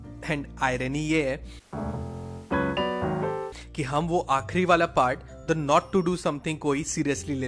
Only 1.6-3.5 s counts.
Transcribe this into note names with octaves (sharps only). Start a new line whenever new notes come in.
E1 D2
F1
C#2 F#2 C#4 B4 B5 G#6
F#3 B3 D5 B5 F7
G#1 D#3 F#3
G4 A4 C5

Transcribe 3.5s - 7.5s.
कि हम वो आखिरी वाला part the not to do something को ही सीरियसली ले